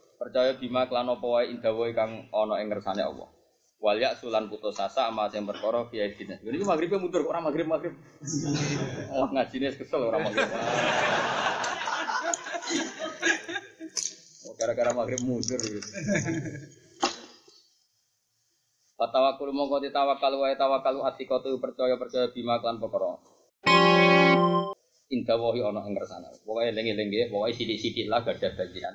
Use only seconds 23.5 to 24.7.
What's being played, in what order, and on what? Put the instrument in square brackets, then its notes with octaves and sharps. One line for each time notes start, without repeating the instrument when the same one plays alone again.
[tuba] F3 [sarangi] G3 [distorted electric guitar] C#4 [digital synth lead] C6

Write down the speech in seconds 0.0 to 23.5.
Percaya bima klan apa wae kang ana ing Allah. Wal ya sulan putus asa ama sing perkara fiye dine. Ini maghribe mundur ora maghrib maghrib. Oh ngajine kesel ora maghrib. Oh gara-gara maghrib mundur. Fatawakul mongko ditawakal wae tawakal atiqatu percaya percaya bima klan perkara.